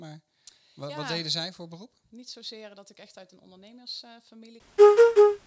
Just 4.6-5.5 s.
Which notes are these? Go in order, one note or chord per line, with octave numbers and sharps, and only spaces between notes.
G#4
A#4
G#4